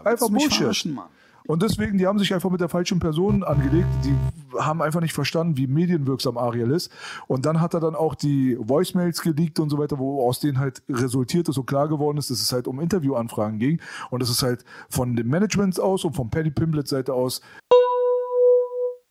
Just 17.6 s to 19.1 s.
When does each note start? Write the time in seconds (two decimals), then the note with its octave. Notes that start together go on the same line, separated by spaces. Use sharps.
17.71 B4